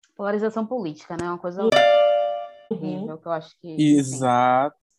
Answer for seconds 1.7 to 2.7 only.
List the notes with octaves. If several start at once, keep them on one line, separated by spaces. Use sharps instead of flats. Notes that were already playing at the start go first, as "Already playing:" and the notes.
D5 F5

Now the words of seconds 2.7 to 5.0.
horrível que eu acho que. Exato.